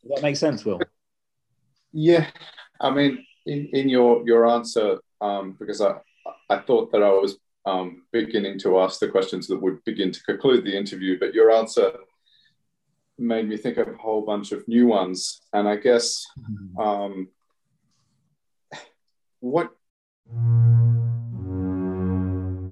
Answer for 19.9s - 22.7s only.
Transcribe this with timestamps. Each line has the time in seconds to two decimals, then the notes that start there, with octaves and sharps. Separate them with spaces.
20.29 A#2
21.33 F#2